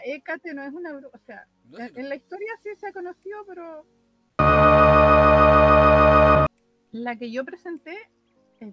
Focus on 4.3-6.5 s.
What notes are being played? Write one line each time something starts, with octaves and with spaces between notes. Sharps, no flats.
D2 D#5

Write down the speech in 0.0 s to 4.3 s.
Écate no es una bruja. O sea, en, la historia sí se ha conocido, pero